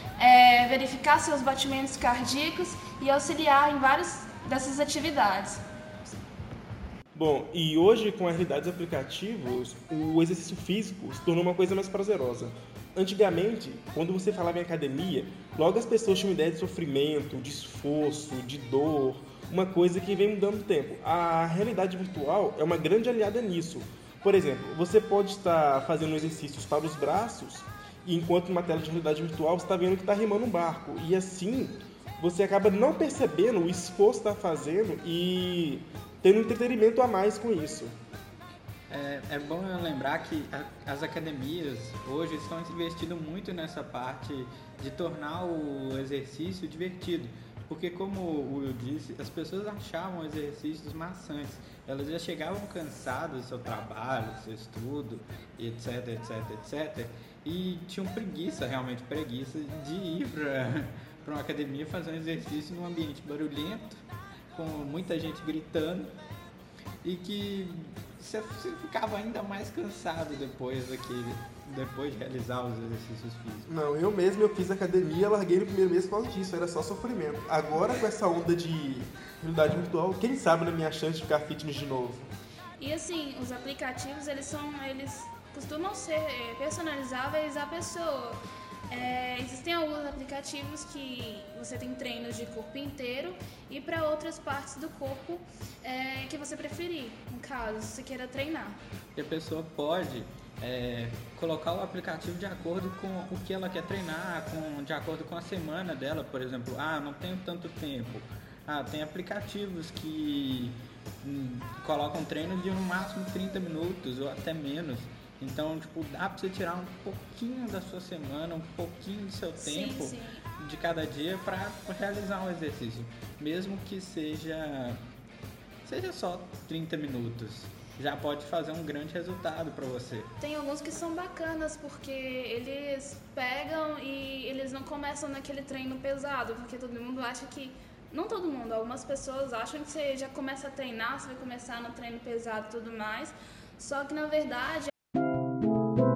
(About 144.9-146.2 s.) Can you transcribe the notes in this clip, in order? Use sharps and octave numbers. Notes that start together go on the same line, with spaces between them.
D3 C4 E4 G4 F5
C3
A3 E4 G#4
C3
B2 G3 C4 B4 C5 E5